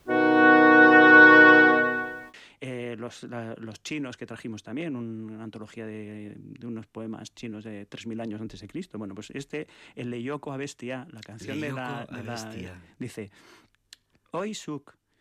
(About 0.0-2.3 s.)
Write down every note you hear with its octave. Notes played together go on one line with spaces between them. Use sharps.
B2 D#3 B3 D#4 F#4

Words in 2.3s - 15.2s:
Eh, los, la- los chinos que trajimos también, un- una antología de, de unos poemas chinos de 3.000 años antes de Cristo. Bueno, pues este, el Leyoko Abestia, la canción de la, Leyoko de la- dice, Oi zuk,